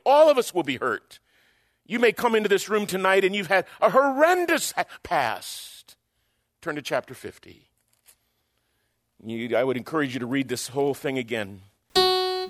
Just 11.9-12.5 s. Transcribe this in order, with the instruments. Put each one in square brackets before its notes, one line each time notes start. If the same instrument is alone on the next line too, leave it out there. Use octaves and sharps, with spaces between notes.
[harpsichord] F#4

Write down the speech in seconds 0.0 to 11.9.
All of us will be hurt. You may come into this room tonight and you've had a horrendous past. Turn to chapter 50. You, I would encourage you to read this whole thing again